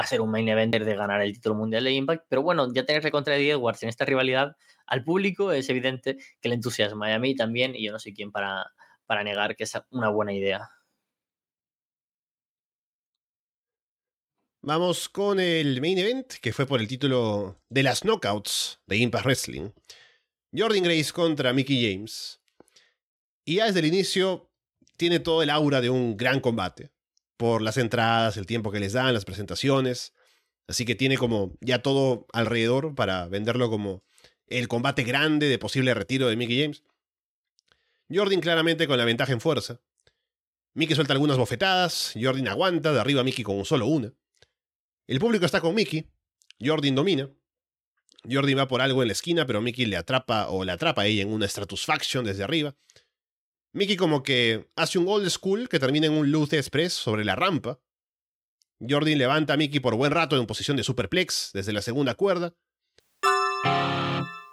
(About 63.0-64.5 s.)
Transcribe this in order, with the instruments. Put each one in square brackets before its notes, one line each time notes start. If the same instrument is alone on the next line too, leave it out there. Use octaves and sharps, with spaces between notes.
[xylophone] G4 F#5 F#6 [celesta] C6 D6 [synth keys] E6 A6
[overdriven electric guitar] C#3 F3 [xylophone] G#4 F5 G5